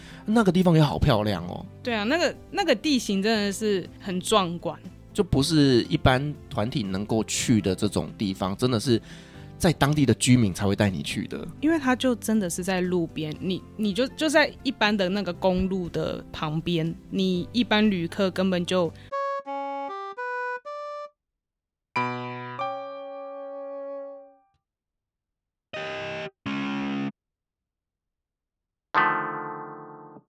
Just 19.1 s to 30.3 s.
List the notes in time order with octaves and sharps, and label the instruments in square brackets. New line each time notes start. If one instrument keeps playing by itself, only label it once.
[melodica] C#5
C#4
G4
B4
D5
[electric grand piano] B2 B5 D7
[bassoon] C#4 [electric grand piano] G5 D6
[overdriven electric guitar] G4 D#5
G#3 C#4
[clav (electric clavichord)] D3 D#3 F3 A3